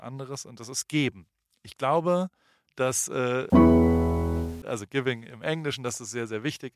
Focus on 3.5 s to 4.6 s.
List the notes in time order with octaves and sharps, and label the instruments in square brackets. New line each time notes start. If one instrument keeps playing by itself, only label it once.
[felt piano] E1 B3 E4 B5 C#6